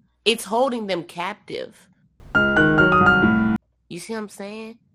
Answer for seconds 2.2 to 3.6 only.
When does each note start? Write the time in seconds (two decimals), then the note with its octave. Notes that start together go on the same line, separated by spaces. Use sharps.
2.35 C#2 F6
2.56 D#3 F#6
2.78 F#3 F6
2.92 D#6
3.00 C2
3.06 F6
3.22 A2